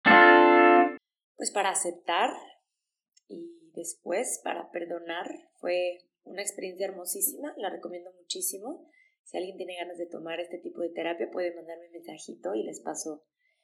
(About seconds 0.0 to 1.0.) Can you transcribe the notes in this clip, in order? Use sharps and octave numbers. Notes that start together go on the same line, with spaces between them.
C4 D4 F4 A4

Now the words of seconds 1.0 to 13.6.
pues para aceptar y después para perdonar. Fue una experiencia hermosísima, la recomiendo muchísimo. Si alguien tiene ganas de tomar este tipo de terapia, puede mandarme un mensajito y les paso